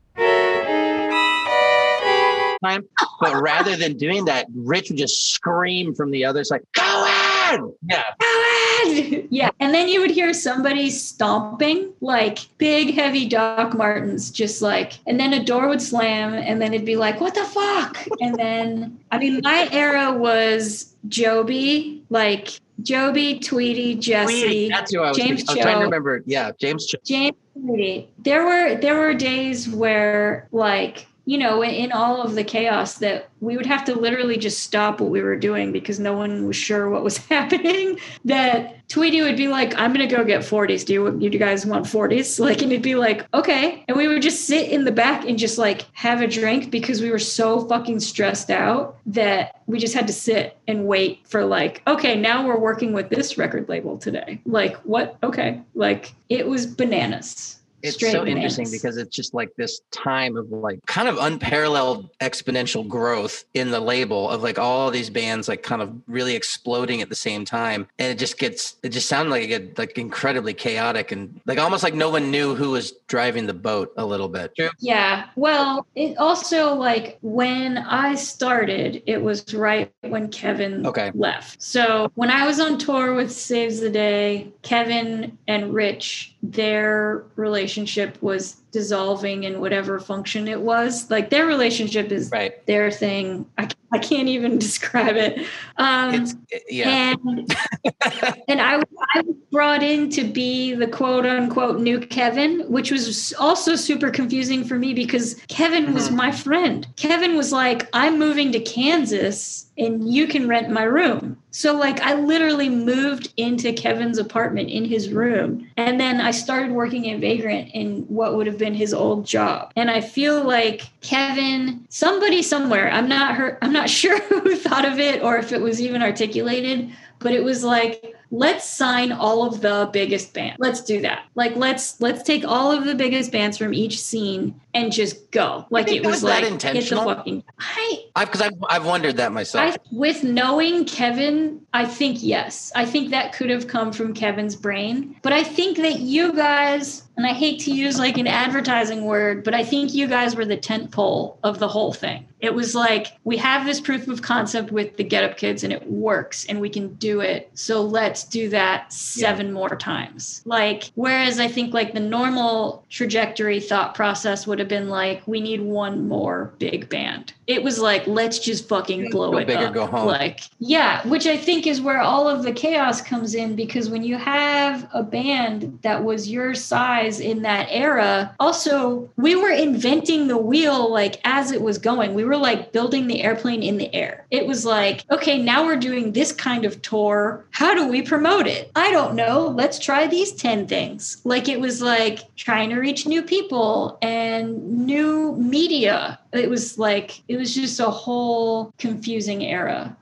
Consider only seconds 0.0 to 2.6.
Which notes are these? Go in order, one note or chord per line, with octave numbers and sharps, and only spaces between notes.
F#4 A4 A#4 C#5 E5
D#4 G#4 A4
B5 D#6 E6
B4 D5 D#5 F#5 B5
G4 G#4 B4 B5 C#6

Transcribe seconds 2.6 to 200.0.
time. But rather than doing that, Rich would just scream from the other side, "Cohen!" Yeah, Howard! yeah. And then you would hear somebody stomping, like big, heavy Doc Martens, just like, and then a door would slam, and then it'd be like, what the fuck? And then, I mean, my era was Joby, like Joby, Tweety, Jesse, that's who I was. James was trying to remember. Yeah, James. Cho. James Tweety. There were there were days where like you know in, all of the chaos that we would have to literally just stop what we were doing because no one was sure what was happening. That Tweety would be like I'm gonna go get 40s do you, you guys want 40s like and it'd be like okay. And we would just sit in the back and just like have a drink because we were so fucking stressed out that we just had to sit and wait for like okay now we're working with this record label today. Like what? Okay. Like it was bananas It's Straight so interesting because it's just like this time of like kind of unparalleled exponential growth in the label of like all these bands like kind of really exploding at the same time. And it just gets it just sounded like it get like incredibly chaotic and like almost like no one knew who was driving the boat a little bit. Yeah. Well, it also like when I started, it was right when Kevin Okay. left. So when I was on tour with Saves the Day, Kevin and Rich, their relationship was dissolving in whatever function it was. Like their relationship is Right. their thing. I, I can't even describe it. Um, yeah. and and I, I was brought in to be the quote unquote new Kevin, which was also super confusing for me because Kevin was Mhm. my friend. Kevin was like, I'm moving to Kansas and you can rent my room. So, like, I literally moved into Kevin's apartment in his room. And then I started working at Vagrant in what would have been his old job. And I feel like Kevin, somebody somewhere, I'm not her, I'm not sure who thought of it or if it was even articulated, but it was like let's sign all of the biggest bands. Let's do that. Like let's let's take all of the biggest bands from each scene and just go. Like it was, was that like intentional? Fucking, I I've because I've, I've wondered that myself. I, with knowing Kevin, I think yes. I think that could have come from Kevin's brain. But I think that you guys, and I hate to use like an advertising word, but I think you guys were the tent pole of the whole thing. It was like, we have this proof of concept with the Get Up Kids and it works and we can do it. So let's do that seven more times. Like, whereas I think like the normal trajectory thought process would have been like, we need one more big band. It was like, let's just fucking blow Go it big or up. go home. Like, yeah, which I think is where all of the chaos comes in because when you have a band that was your size in that era, also we were inventing the wheel like as it was going. We were like building the airplane in the air. It was like, okay, now we're doing this kind of tour. How do we promote it? I don't know. Let's try these 10 things. Like it was like trying to reach new people and new media. It was like it was just a whole confusing era.